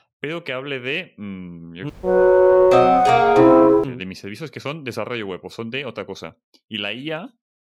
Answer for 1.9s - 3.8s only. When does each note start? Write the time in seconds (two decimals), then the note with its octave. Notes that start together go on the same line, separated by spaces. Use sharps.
2.04 F#3 B4
2.71 C4 D#5 F#5
3.05 A#3 D#4 G#4
3.36 C#3 C4 E4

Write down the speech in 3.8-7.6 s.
sé, Mm. de mis servicios que son desarrollo web o son de otra cosa. Y la IA